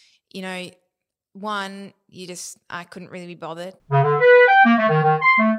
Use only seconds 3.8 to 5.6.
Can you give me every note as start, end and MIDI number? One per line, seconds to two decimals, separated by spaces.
3.91 3.99 49
4.03 4.14 50
4.20 4.47 71
4.47 4.61 79
4.64 4.73 58
4.77 4.85 57
4.89 5.00 51
5.02 5.15 51
5.22 5.34 84
5.38 5.50 57